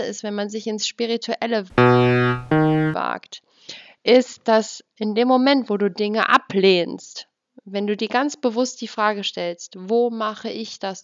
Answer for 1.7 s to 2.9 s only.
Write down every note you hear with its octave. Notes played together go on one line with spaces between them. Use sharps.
B2
D#3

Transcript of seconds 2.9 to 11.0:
wagt, ist, dass in dem Moment, wo du Dinge ablehnst, wenn du dir ganz bewusst die Frage stellst, wo mache ich das